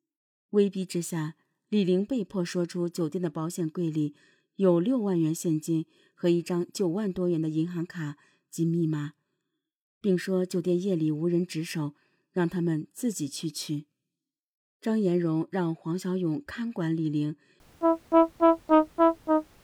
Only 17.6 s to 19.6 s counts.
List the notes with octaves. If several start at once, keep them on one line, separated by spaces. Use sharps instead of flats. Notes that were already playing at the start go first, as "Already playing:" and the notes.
E4
E4
E4
D#4
E4
D#4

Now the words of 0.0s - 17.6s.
威逼之下，李玲被迫说出酒店的保险柜里有六万元现金和一张九万多元的银行卡及密码。并说酒店夜里无人值守，让他们自己去取。张延荣让黄小勇看管李玲，